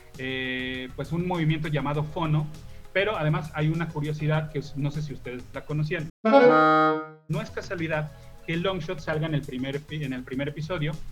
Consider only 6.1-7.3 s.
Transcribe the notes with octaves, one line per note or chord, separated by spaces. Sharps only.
A3
C#4
B3
D#3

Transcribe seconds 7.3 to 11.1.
No es casualidad que Longshot salga en el primer, en el primer episodio,